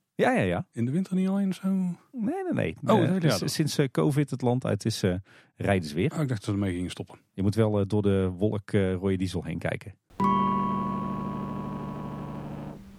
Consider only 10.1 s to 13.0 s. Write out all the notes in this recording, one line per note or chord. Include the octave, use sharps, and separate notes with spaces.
D2 A#2 G3 B5 C#6